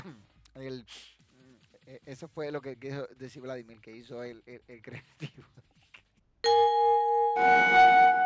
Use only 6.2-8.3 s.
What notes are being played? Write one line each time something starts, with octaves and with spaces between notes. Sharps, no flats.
A#4 G#5
F#5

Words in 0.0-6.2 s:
el, eso fue lo que quiso decir Vladimir, que hizo el, creativo.